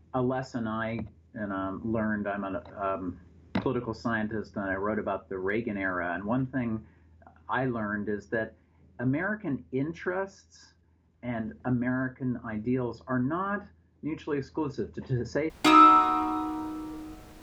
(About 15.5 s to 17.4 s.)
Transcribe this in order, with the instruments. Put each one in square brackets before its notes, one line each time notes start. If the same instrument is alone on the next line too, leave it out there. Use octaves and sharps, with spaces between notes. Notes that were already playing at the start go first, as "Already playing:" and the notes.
[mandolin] A#3 D#6 E6 [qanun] D#4 F#4 B4